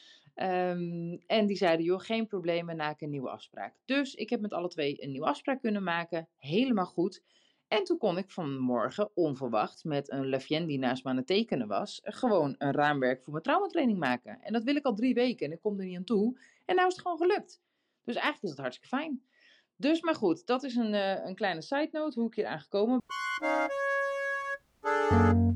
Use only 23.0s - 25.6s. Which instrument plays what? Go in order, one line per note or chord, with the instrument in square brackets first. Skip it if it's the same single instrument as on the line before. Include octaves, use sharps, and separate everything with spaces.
[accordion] C6 C#6 F#6
C#4 D#4 F5
C#5
D4 G#4 A4
[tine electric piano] F#2 A#3